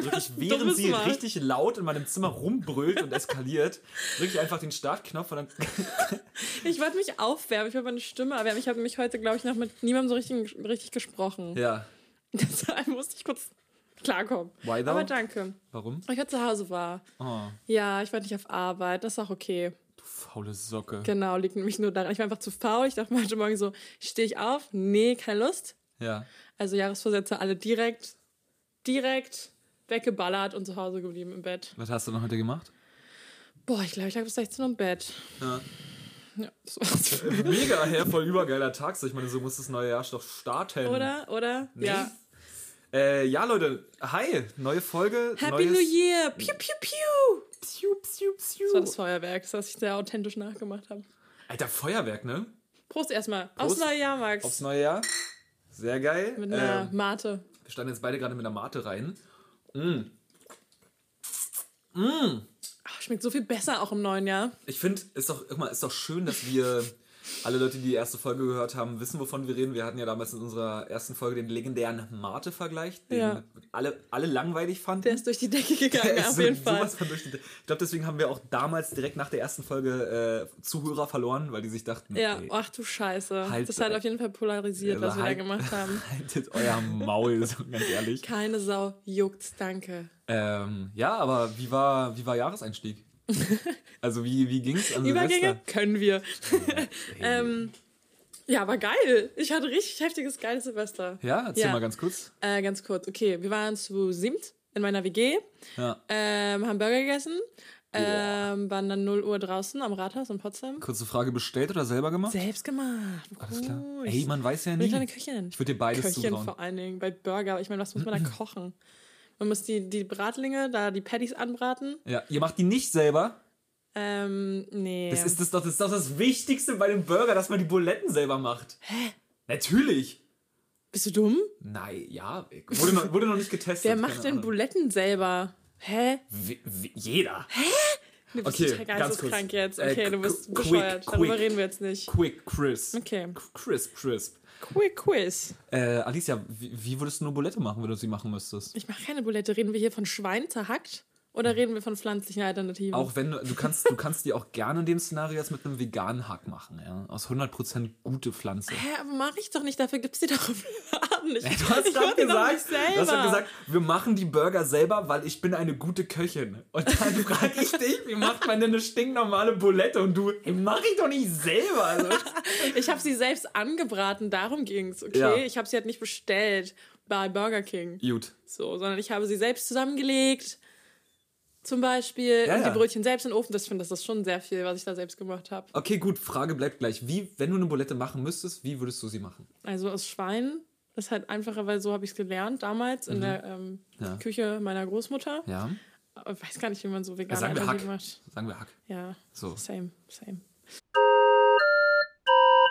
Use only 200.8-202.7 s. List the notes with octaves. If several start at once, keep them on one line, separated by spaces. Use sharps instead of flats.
G#4 C5 A#5
D5 F6
C5 A#5 B5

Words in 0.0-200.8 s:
wirklich, was während sie macht. richtig laut in meinem Zimmer rumbrüllt und eskaliert, wirklich einfach den Startknopf und dann. Ich wollte mich aufwärmen, ich wollte meine Stimme erwärmen. Ich habe mich heute, glaube ich, noch mit niemandem so richtig, richtig gesprochen. ja. Deshalb musste ich kurz klarkommen. Why though? Aber danke. Warum? Weil ich heute zu Hause war. Oh, Ja, ich war nicht auf Arbeit. Das ist auch okay. Du faule Socke. Genau, liegt nämlich nur daran. Ich war einfach zu faul. Ich dachte heute Morgen so, stehe ich auf? Nee, keine Lust. Ja. Also Jahresvorsätze alle direkt, direkt weggeballert und zu Hause geblieben im Bett. Was hast du noch heute gemacht? Boah, ich glaube, ich lag bis 16 Uhr im Bett. Ja. Ja, das war's. Mega, her, voll übergeiler Tag. So, Ich meine, so muss das neue Jahr doch starten. Oder? Oder? Ja. Äh, ja, Leute, hi, neue Folge. Happy New Year! Piu, piu, piu! Piu, piu, piu. Das war das Feuerwerk, das was ich sehr authentisch nachgemacht habe. Alter, Feuerwerk, ne? Prost erstmal. Prost. Aufs neue Jahr, Max. Aufs neue Jahr. Sehr geil. Mit einer Ähm, Mate. wir standen jetzt beide gerade mit einer Mate rein. Ach, schmeckt so viel besser auch im neuen Jahr. Ich finde, ist doch, guck mal, ist doch schön, dass wir alle Leute, die die erste Folge gehört haben, wissen, wovon wir reden. Wir hatten ja damals in unserer ersten Folge den legendären Mate-Vergleich, den Ja. alle, alle langweilig fanden. Der ist durch die Decke gegangen, auf so- jeden Fall. die De- Ich glaube, deswegen haben wir auch damals direkt nach der ersten Folge äh, Zuhörer verloren, weil die sich dachten, Ja, ey, ach du Scheiße. Halt- das hat auf jeden Fall polarisiert, also was wir da gemacht haben. haltet euer Maul, so ganz ehrlich. Keine Sau juckt's, danke. Ähm, ja, aber wie war, wie war Jahreseinstieg? also wie, wie ging's an Übergänge Silvester? können wir. ähm, ja, war geil. Ich hatte richtig heftiges, geiles Silvester. Ja, erzähl Ja. mal ganz kurz. Äh, ganz kurz, okay, wir waren zu siebt in meiner WG, Ja. ähm, haben Burger gegessen, ähm, waren dann 0 Uhr draußen am Rathaus in Potsdam. Kurze Frage, bestellt oder selber gemacht? Selbst gemacht. Alles klar. Ey, man weiß ja Ich bin eine kleine Köchin. Ich würde dir beides Köchin zutrauen. vor allen Dingen, bei Burger. Ich meine, was muss man da kochen? Man muss die, die Bratlinge, da die Patties anbraten. Ja, ihr macht die nicht selber. Ähm, nee. Das ist, das, doch, das ist doch das Wichtigste bei dem Burger, dass man die Buletten selber macht. Hä? Natürlich. Bist du dumm? Nein, ja. Wurde noch, wurde noch nicht getestet. Wer macht denn Ahnung. Buletten selber? Hä? Wie, wie, jeder. Du bist Okay, total ganz geisteskrank jetzt. Äh, Okay, du qu- bist quick, bescheuert. Darüber quick. reden wir jetzt nicht. Quick, Chris. Okay. Crisp, crisp. Quick Quiz. Äh, Alicia, wie, wie würdest du eine Bulette machen, wenn du sie machen müsstest? Ich mache keine Bulette. Reden wir hier von Schwein zerhackt? Oder reden wir von pflanzlichen Alternativen? Auch wenn du, du kannst, du kannst die auch gerne in dem Szenario jetzt mit einem veganen Hack machen, ja. Aus 100% gute Pflanze. Hä, aber mach ich doch nicht. Dafür gibt's die doch im Laden. Ich, Du hast gerade doch gesagt, du hast gesagt, wir machen die Burger selber, weil ich bin eine gute Köchin. Und dann frage ich dich, wie macht man denn eine stinknormale Bulette? Und du, hey, mach ich doch nicht selber. Also, Ich habe sie selbst angebraten, darum ging's, okay? Ja. Ich habe sie halt nicht bestellt bei Burger King. gut. So, sondern ich habe sie selbst zusammengelegt. Zum Beispiel. Ja, und die ja. Brötchen selbst in den Ofen. Das finde das ist schon sehr viel, was ich da selbst gemacht habe. Okay, gut, Frage bleibt gleich. Wie, wenn du eine Bulette machen müsstest, wie würdest du sie machen? Also aus Schwein ist halt einfacher, weil so habe ich es gelernt damals in der ähm, Mhm. Ja. Küche meiner Großmutter. Ja? Ich weiß gar nicht, wie man so vegan sagen wir Hack. macht. Sagen wir Hack. Ja, So. same, same.